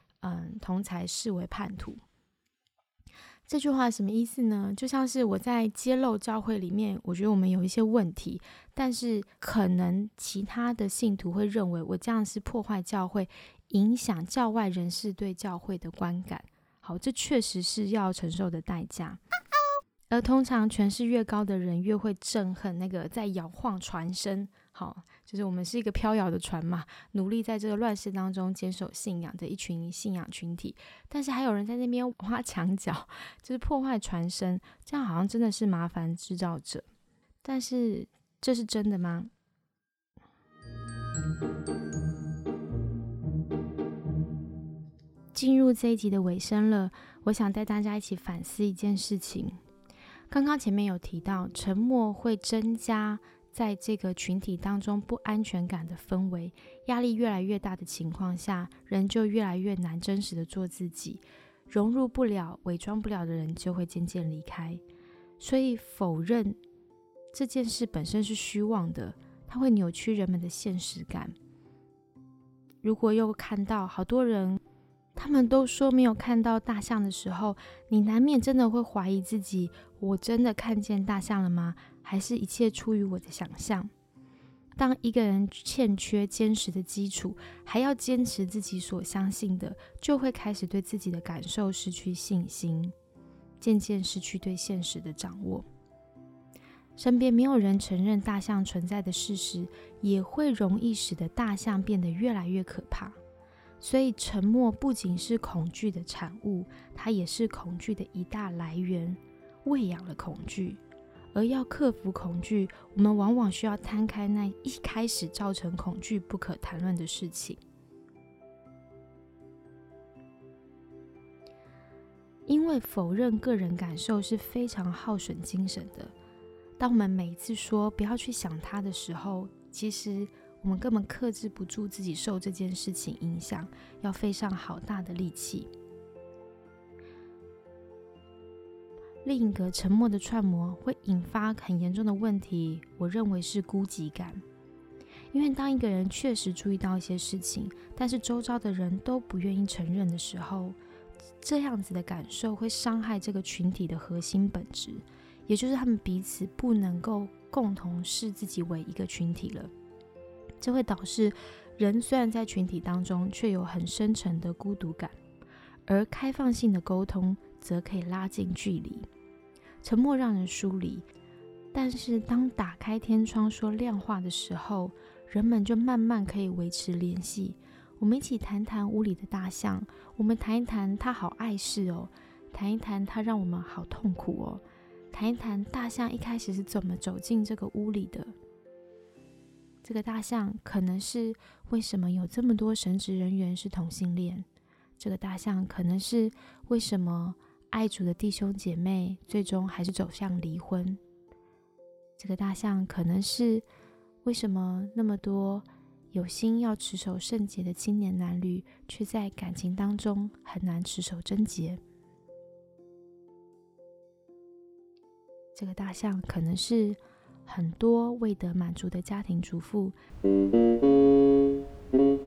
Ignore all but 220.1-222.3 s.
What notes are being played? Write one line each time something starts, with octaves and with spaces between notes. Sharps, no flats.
G2
A#2
C#3
C3
C#3